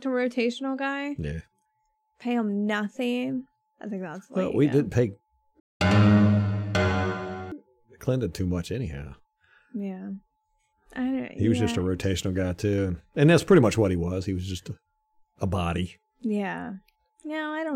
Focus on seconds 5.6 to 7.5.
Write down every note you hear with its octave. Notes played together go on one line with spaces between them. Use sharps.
F#2
G#2
F#2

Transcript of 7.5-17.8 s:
Clinton too much anyhow. Yeah. I don't, He was just a rotational guy too, and that's pretty much what he was. He was just a, a body. Yeah. No, I don't.